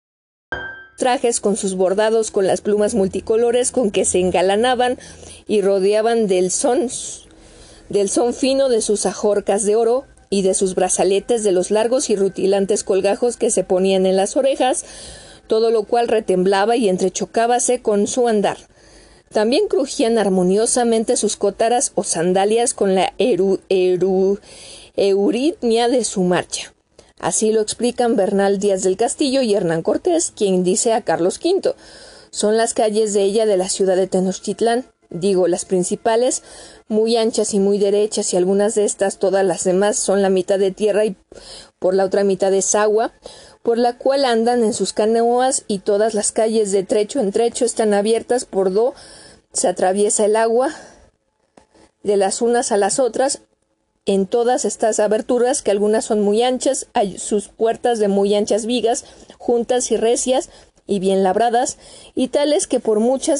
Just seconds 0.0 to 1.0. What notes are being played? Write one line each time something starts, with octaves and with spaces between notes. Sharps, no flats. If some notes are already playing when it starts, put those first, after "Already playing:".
G6